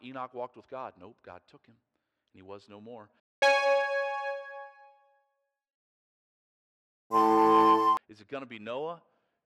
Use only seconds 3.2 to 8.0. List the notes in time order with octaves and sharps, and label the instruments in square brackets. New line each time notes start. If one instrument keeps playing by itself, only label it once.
[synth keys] C#5 G#5
[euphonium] A2 [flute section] A5 C6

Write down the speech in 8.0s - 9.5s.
Is it going to be Noah?